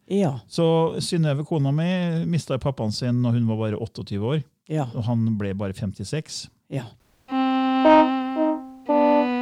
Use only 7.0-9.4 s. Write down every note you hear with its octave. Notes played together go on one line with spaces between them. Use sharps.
C4
D#4
D#4
B3 D4